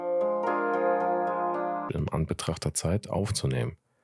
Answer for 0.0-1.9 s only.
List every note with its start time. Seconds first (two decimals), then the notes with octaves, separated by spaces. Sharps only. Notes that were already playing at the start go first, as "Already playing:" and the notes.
Already playing: F3 D4
0.21 G#3
0.43 D4 F4 G#4 A#4
0.73 F3
1.00 F3
1.27 G#3
1.54 D4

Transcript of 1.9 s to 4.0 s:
im Anbetracht der Zeit aufzunehmen?